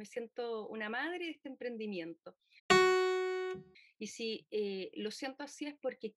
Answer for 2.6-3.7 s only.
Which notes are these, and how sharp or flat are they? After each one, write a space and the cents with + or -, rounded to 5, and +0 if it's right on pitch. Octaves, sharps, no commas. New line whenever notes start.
F#4 +5